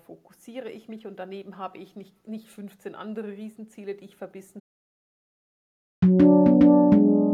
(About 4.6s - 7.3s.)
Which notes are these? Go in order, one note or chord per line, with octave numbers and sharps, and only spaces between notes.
F#3
D4
B3
D4
G#3